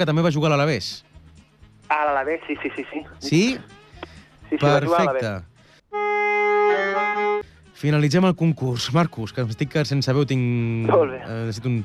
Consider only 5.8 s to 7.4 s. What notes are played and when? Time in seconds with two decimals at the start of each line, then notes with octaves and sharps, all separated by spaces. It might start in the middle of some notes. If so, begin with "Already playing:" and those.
5.93 G#3 G#4
6.69 F#4
6.74 G3 G4
6.88 G4
6.94 G#3 G#4
7.14 G#3 G#4